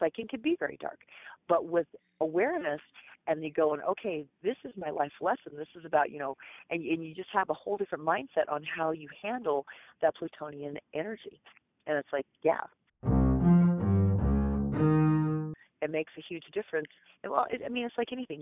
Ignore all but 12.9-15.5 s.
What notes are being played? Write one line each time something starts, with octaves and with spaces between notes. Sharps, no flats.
C2
F3
G2
C#2
D#3